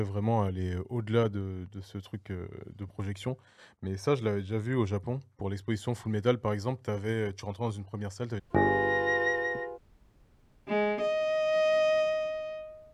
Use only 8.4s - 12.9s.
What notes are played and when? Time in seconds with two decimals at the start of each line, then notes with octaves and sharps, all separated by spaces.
8.55 G1 F4 G4 G#4 B4 G#5 A#6
10.68 G#3
11.01 D#5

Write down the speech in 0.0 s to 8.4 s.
vraiment à aller au-delà de, de ce truc euh, de projection. Mais ça, je l'avais déjà vu au Japon. Pour l'exposition Full Metal, par exemple, t'avais- tu rentrais dans une première salle, tu avais